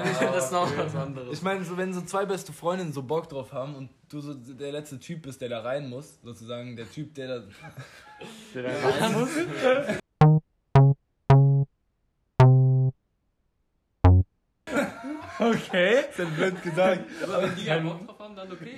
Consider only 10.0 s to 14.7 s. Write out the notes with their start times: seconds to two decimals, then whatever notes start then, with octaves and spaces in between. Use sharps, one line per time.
10.21 D#3
10.75 C#3
11.30 C#3
12.40 C3
14.04 F#2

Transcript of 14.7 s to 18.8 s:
okay. ist ja blöd gesagt. Aber wenn die keinen Bock drauf haben, dann okay.